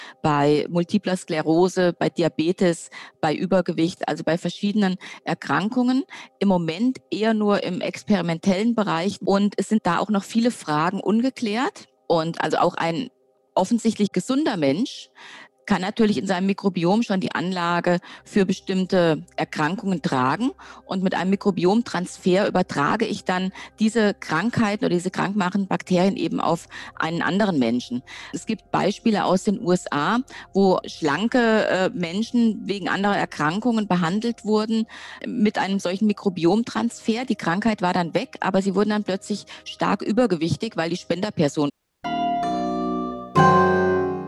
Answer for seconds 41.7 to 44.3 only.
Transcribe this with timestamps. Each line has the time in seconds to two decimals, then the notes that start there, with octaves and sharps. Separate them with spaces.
42.04 D#1 F5 B5
42.43 B1 D5
43.35 F#2 D#3 G#3 C5 F#5 G5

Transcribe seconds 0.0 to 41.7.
bei multipler Sklerose, bei Diabetes, bei Übergewicht, also bei verschiedenen Erkrankungen. Im Moment eher nur im experimentellen Bereich. Und es sind da auch noch viele Fragen ungeklärt. Und also auch ein offensichtlich gesunder Mensch kann natürlich in seinem Mikrobiom schon die Anlage für bestimmte Erkrankungen tragen. Und mit einem Mikrobiomtransfer übertrage ich dann diese Krankheiten oder diese krankmachenden Bakterien eben auf einen anderen Menschen. Es gibt Beispiele aus den USA, wo schlanke äh, Menschen wegen anderer Erkrankungen behandelt wurden mit einem solchen Mikrobiomtransfer. Die Krankheit war dann weg, aber sie wurden dann plötzlich stark übergewichtig, weil die Spenderperson